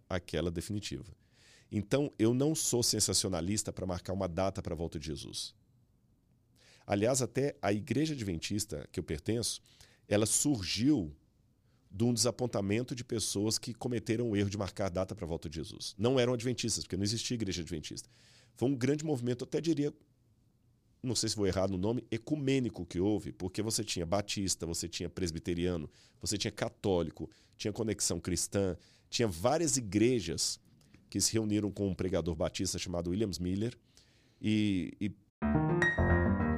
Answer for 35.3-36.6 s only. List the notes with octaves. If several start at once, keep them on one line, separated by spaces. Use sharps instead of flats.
D2
D#3
F3
A#6
F1
F2
G2
D#2